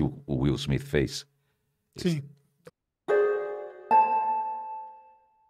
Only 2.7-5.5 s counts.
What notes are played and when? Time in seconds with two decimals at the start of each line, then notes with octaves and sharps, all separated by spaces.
3.08 F#4 G#4 C5 D5
3.91 C5 A5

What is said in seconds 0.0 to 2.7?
o, o, Will Smith fez. Sim, do